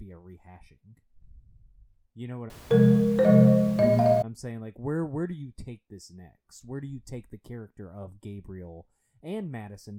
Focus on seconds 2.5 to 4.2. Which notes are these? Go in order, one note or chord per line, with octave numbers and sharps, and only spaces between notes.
C3 F3 G#3 A#4
C5
C3 F3 G#3 D#5
A#2 A#3 D#5
F5
D#5